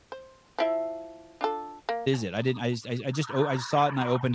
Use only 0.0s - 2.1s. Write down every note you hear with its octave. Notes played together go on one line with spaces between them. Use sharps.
C5
F3 E4 E5
D4 F4 A4
A#3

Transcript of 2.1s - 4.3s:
is it? I didn't. I. just- I, I just. Oh, I saw it and I opened